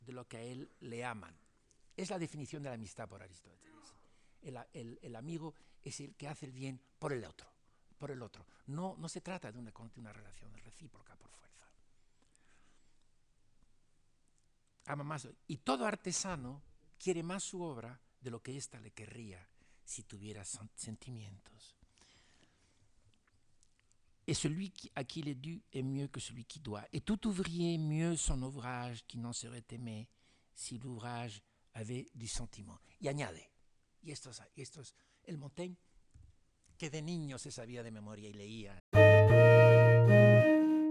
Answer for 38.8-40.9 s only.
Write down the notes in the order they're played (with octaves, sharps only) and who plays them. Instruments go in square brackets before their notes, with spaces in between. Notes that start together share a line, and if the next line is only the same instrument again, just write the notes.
[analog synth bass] G#2 [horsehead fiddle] A4 D#5
[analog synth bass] A#2 [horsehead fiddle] A#4 D#5
[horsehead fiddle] G#3 D#5
D#4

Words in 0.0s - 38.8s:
de lo que a él le aman. Es la definición de la amistad por Aristóteles. El, amigo es el que hace el bien por el otro, por el otro. No, no se trata de una, de una relación recíproca por fuerza. Ama más. Y todo artesano quiere más su obra de lo que ésta le querría si tuviera sentimientos. Et celui à qui il est dû est mieux que celui qui doit. Et tout ouvrier mieux son ouvrage qui n'en serait aimé si l'ouvrage avait du sentiment. Y añade, y esto, es el Montaigne, que de niño se sabía de memoria y leía